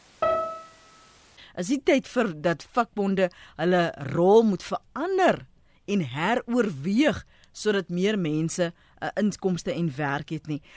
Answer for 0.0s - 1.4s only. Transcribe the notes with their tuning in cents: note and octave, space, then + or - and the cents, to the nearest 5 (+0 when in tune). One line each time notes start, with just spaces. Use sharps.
E5 -25